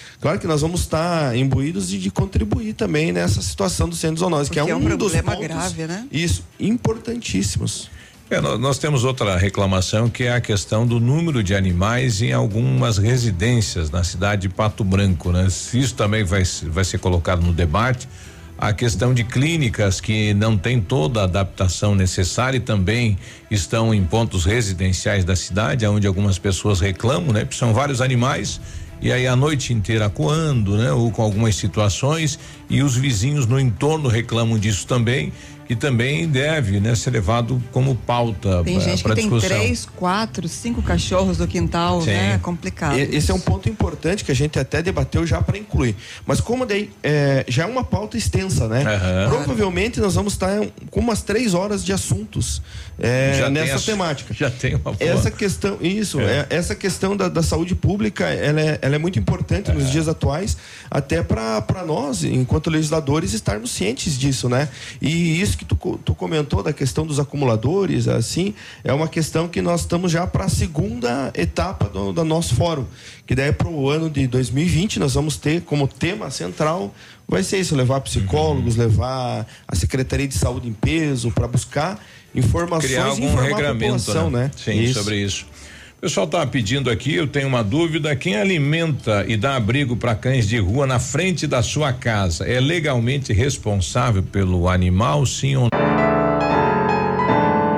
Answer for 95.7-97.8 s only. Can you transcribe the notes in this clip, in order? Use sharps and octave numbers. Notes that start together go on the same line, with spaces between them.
D2 C#3 E3 A3 D4 D5
E5
G#5
F#1 F#2 C#3 F#3 A3 A5
G#5
B5
G#2 E3 A3 D4 A5